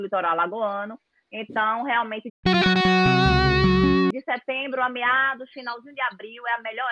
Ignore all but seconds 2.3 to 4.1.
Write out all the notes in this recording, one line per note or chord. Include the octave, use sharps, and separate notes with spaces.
F#3 F#4
F4
F#3 F#4
F#4
F#3
C3
C#2
C#2
F#3
C#4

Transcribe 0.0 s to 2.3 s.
litoral lagoano. Então, realmente,